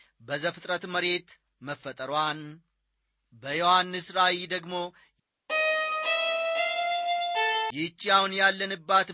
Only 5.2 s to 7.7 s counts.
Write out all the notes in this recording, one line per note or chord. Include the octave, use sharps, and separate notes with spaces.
D#5
E5
F5
A4